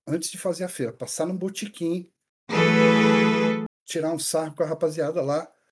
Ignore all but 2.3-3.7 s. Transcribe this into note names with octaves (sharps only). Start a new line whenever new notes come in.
E3 F#3 A3 G#4 A4 B4